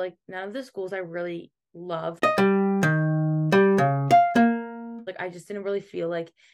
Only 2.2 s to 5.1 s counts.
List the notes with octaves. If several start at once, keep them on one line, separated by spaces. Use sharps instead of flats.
D#5
G3
D#3
G3
C#3
F5
A#3